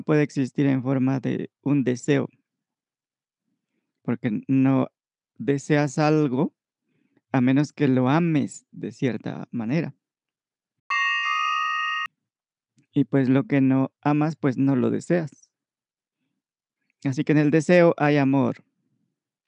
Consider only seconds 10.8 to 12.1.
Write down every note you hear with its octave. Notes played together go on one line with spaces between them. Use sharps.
C#6 D6 A#6 C7 E7 F7
D6 D#6 C7 D#7